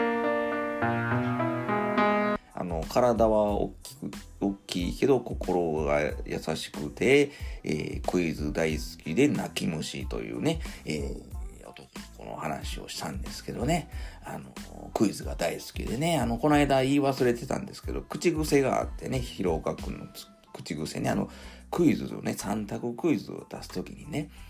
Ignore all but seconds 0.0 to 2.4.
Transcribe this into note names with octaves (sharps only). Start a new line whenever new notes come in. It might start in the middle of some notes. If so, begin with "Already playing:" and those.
Already playing: A#3 D4
D4
D4
A#2
B2
E4
G#3
G#3